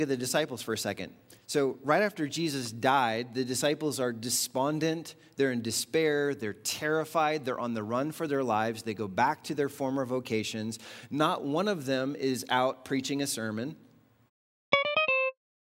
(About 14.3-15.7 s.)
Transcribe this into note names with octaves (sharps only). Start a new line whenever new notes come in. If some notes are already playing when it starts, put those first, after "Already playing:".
C#5
D5
D#5
C5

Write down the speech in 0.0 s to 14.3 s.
at the disciples for a second. So, right after Jesus died, the disciples are despondent, they're in despair, they're terrified, they're on the run for their lives, they go back to their former vocations. Not one of them is out preaching a sermon.